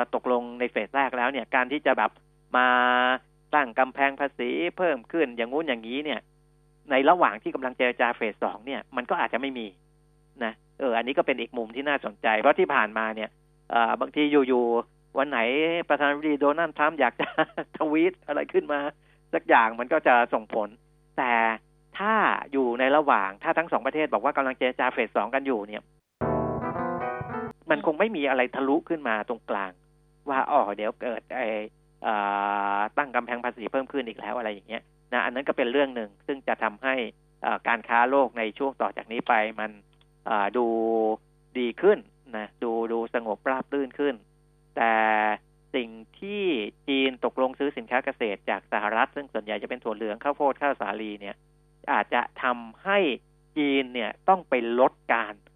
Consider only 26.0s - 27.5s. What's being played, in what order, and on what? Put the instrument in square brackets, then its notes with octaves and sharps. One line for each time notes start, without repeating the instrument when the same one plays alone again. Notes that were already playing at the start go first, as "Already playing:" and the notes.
[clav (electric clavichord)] D#2 B2 A3
B3 E4 G4
F3 B3
F#4 B4 D#5 F#5 G5
A#3 B3 A4